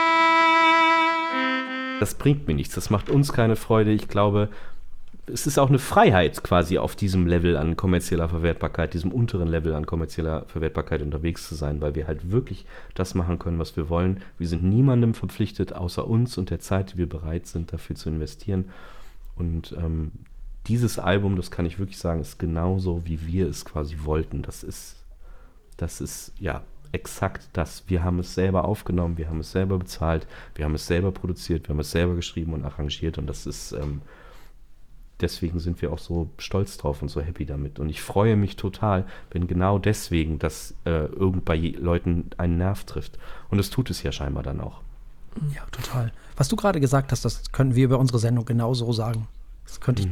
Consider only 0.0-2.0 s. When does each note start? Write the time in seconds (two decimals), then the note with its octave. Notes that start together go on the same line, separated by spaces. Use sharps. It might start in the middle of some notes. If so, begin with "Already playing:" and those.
Already playing: E4
1.32 C4
1.71 C4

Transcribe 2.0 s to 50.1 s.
Das bringt mir nichts. Das macht uns keine Freude. Ich glaube, es ist auch eine Freiheit, quasi auf diesem Level an kommerzieller Verwertbarkeit, diesem unteren Level an kommerzieller Verwertbarkeit unterwegs zu sein, weil wir halt wirklich das machen können, was wir wollen. Wir sind niemandem verpflichtet, außer uns und der Zeit, die wir bereit sind, dafür zu investieren. Und ähm, dieses Album, das kann ich wirklich sagen, ist genauso, wie wir es quasi wollten. Das ist, das ist, ja, exakt das. Wir haben es selber aufgenommen, wir haben es selber bezahlt, wir haben es selber produziert, wir haben es selber geschrieben und arrangiert und das ist, ähm, deswegen sind wir auch so stolz drauf und so happy damit. Und ich freue mich total, wenn genau deswegen das äh, irgend bei Leuten einen Nerv trifft. Und es tut es ja scheinbar dann auch. Ja, total. Was du gerade gesagt hast, das können wir über unsere Sendung genauso sagen. Das könnte ich mhm.